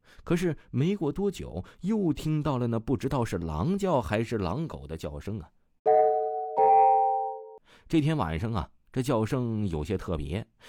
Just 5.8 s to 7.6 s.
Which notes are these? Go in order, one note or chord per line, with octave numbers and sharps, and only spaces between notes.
A4 D#5 F#5
A4 C5 G5 A#5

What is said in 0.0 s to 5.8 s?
可是没过多久，又听到了那不知道是狼叫还是狼狗的叫声啊！